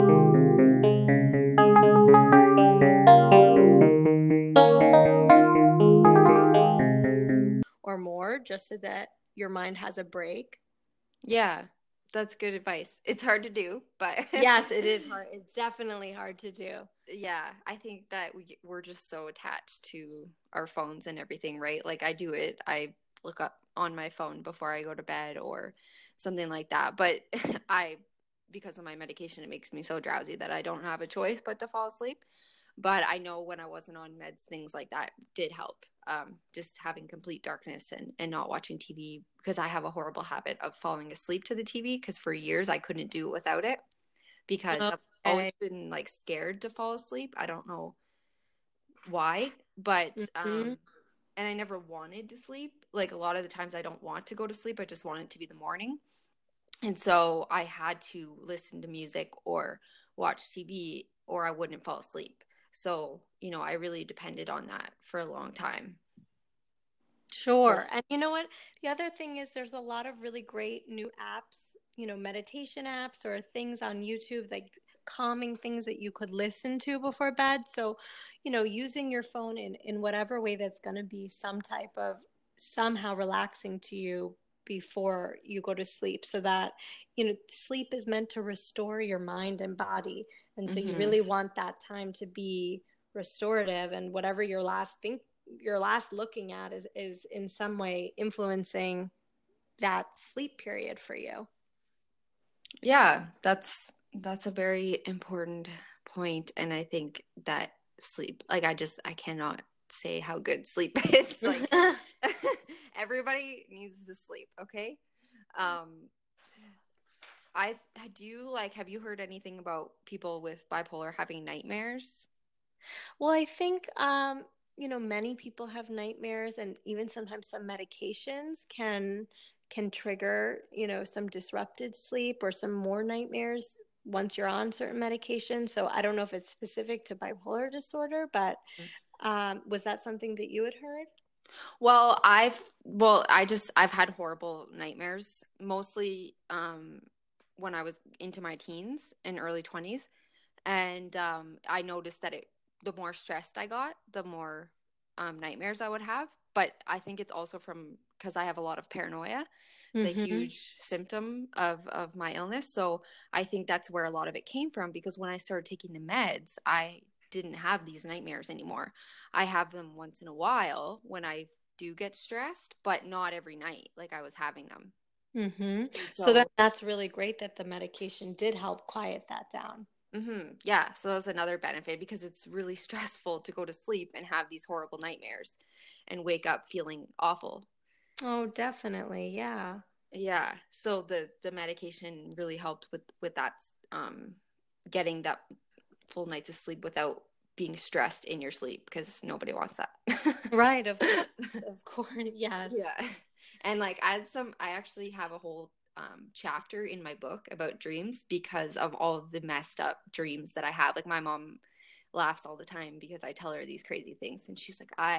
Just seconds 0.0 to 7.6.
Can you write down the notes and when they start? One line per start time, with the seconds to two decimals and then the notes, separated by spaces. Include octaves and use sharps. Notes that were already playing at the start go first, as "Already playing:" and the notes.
Already playing: C3 G#3 F4 G4
0.09 D#3
0.34 C3
0.58 C3
0.83 G#3
1.08 C#3
1.33 C#3
1.58 G#3 G#4
1.76 G#4
1.83 G#3
1.96 G#4
2.08 C#3
2.14 G#4
2.32 C#3 G4
2.57 G3
2.81 C#3
3.07 A#3 F4
3.32 G3
3.56 C#3
3.81 D#3
4.05 D#3
4.30 D#3
4.56 A#3 C#4
4.81 D#3
4.93 D#4
5.05 D#3
5.29 D#3 F4
5.55 D#3
5.80 G#3
6.04 D#3 G#4
6.15 G4
6.25 D#3 F4
6.35 G4
6.54 G#3
6.79 C3
7.04 C3
7.29 C3